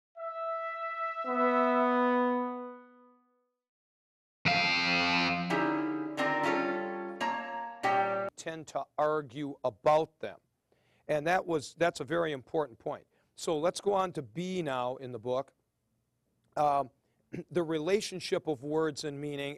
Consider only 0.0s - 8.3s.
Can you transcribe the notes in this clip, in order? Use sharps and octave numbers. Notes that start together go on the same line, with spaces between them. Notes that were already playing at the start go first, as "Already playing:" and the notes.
E5
B3
F2 F5
D3 C#4 D#4 E4 G4 G#4
D3 D#3 C4 D4 F4 A#4
G3 C#4 F4 A4 C#5
A#3 C#5 A5 A#5
A#2 G3 G4 C#5 G5